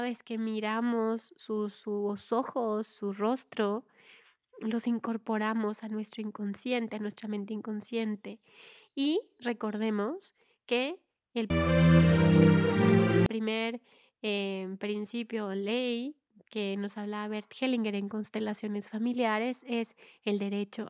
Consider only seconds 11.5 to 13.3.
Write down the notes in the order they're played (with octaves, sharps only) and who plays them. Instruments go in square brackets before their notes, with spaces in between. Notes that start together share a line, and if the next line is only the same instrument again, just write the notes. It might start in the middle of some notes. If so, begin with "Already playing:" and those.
Already playing: [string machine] E2 E3 D5
C5
G2 E3 A#4
A2 F3 G4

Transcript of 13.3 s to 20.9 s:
primer eh, principio o ley que nos habla Bert Hellinger en constelaciones familiares es el derecho